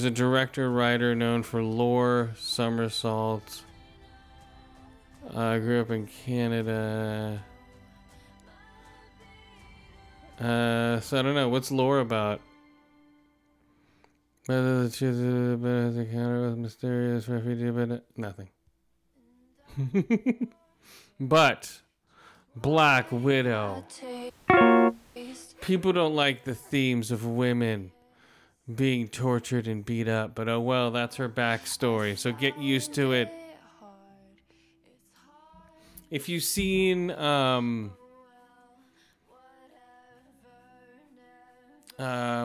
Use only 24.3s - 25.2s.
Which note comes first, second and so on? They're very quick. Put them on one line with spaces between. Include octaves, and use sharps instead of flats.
F#4 F4 C#5 A#3